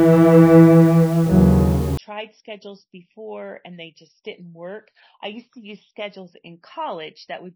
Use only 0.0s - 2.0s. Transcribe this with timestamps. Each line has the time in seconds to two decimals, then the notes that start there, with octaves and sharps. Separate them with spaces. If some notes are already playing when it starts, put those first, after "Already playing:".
Already playing: E3
1.25 D#2 C#3 F#3